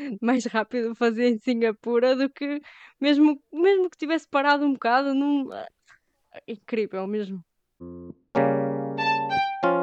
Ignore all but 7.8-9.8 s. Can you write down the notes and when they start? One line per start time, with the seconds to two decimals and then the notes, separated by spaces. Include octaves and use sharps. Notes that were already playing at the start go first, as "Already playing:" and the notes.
Already playing: F2
8.35 C#3 G3 A#3 C#4
8.99 A5
9.30 G5
9.63 F3 C#4 F4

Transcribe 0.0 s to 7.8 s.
mais rápido fazer em Singapura do que mesmo, mesmo que tivesse parado um bocado, não, uh, incrível mesmo.